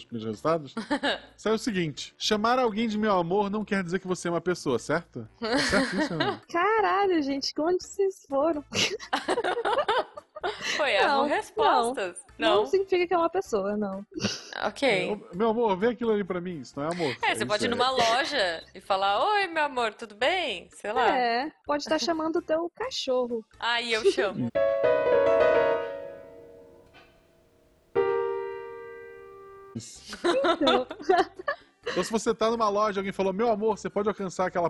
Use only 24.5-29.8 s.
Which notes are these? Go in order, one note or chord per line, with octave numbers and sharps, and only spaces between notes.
C#5 E5
B4 D#5
B4
A#4 C#5
C#5 E5
B4 D#5
A#4 C#5
G4 A#4